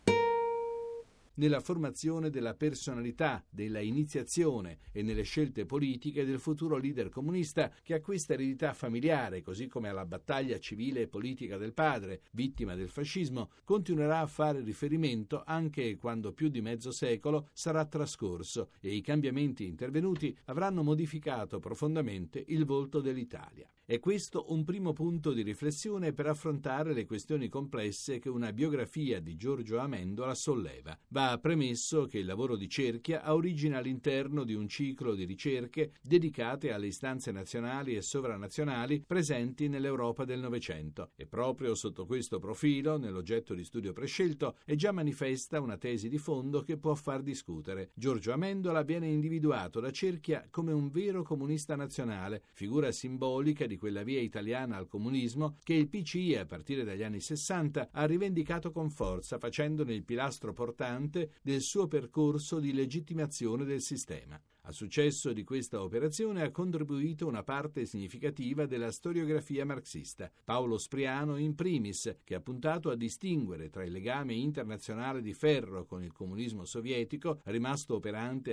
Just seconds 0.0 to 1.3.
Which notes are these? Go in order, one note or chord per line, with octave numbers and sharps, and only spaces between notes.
A#4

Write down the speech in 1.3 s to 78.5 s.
nella formazione della personalità, della iniziazione e nelle scelte politiche del futuro leader comunista che a questa eredità familiare, così come alla battaglia civile e politica del padre, vittima del fascismo, continuerà a fare riferimento anche quando più di mezzo secolo sarà trascorso e i cambiamenti intervenuti avranno modificato profondamente il volto dell'Italia. È questo un primo punto di riflessione per affrontare le questioni complesse che una biografia di Giorgio Amendola solleva. Va premesso che il lavoro di Cerchia ha origine all'interno di un ciclo di ricerche dedicate alle istanze nazionali e sovranazionali presenti nell'Europa del Novecento e proprio sotto questo profilo, nell'oggetto di studio prescelto, è già manifesta una tesi di fondo che può far discutere. Giorgio Amendola viene individuato da Cerchia come un vero comunista nazionale, figura simbolica di quella via italiana al comunismo che il PCI a partire dagli anni 60 ha rivendicato con forza facendone il pilastro portante del suo percorso di legittimazione del sistema. Al successo di questa operazione ha contribuito una parte significativa della storiografia marxista, Paolo Spriano in primis, che ha puntato a distinguere tra il legame internazionale di ferro con il comunismo sovietico, rimasto operante